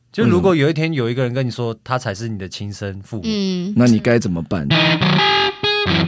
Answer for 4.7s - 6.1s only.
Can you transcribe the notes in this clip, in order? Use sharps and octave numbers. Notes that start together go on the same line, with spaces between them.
E3 D#4
D#3 F#3
G4 G#5
G#4
F#2 E3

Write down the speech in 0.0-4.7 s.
就如果有一天有一个人跟你说他才是你的亲生父母，嗯，那你该怎么办？